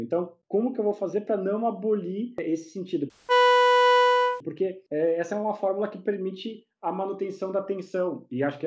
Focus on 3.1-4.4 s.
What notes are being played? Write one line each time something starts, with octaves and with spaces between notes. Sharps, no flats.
B4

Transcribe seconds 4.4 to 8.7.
Porque é, essa é uma fórmula que permite a manutenção da tensão e acho que